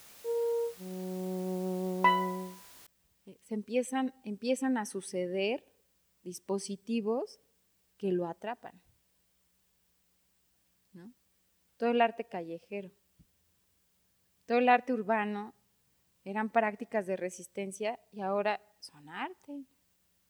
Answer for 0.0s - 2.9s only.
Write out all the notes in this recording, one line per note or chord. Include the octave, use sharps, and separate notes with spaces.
A#4
F#3
B5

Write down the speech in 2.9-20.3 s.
eh, se empiezan, empiezan a suceder dispositivos que lo atrapan todo el arte callejero, todo el arte urbano eran prácticas de resistencia y ahora son arte.